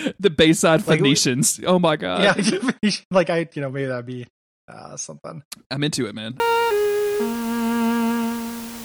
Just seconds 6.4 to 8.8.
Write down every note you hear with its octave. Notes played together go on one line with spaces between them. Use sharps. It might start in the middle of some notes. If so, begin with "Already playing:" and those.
Already playing: A#4
G#4
A#3